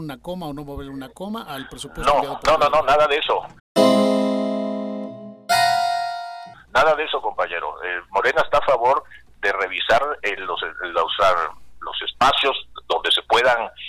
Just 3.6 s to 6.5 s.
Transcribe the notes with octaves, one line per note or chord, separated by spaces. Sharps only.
G#3 C4 E4
F5 F#5 G#5 A#5 B5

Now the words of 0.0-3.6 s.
una coma o no moverle una coma al presupuesto. No, no, no, no, nada de eso,